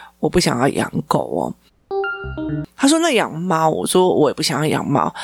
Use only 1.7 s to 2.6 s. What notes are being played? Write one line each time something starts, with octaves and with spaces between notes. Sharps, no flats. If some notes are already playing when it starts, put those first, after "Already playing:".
G4
F6
C2
D#4
D3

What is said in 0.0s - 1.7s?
我不想要养狗哦。